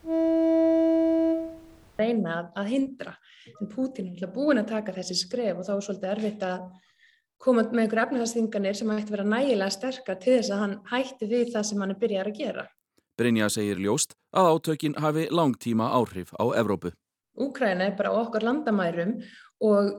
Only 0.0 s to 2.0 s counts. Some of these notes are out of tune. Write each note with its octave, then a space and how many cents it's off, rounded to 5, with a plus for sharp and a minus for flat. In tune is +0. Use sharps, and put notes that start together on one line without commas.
E4 -20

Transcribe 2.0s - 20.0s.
reyna að, að hindra. En Pútin er búin að taka þessi skref og þá er svolítið erfitt að koma með einhverja efnahagsþinganir sem ætti að vera nægilega sterkar til þess að hann hætti við það sem hann er byrjar að gera. Brynja segir ljóst að átökin hafi langtíma áhrif á Evrópu. Úkræna er bara á okkar landamærum og